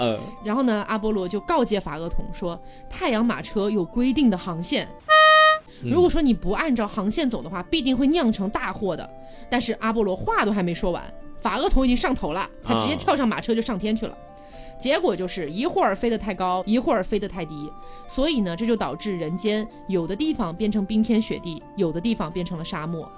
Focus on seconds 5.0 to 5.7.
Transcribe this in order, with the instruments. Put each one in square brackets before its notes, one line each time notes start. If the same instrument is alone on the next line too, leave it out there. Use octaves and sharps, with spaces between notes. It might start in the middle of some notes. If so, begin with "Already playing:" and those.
[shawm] D#5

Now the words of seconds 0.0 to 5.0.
嗯，然后呢，阿波罗就告诫法厄同说，太阳马车有规定的航线，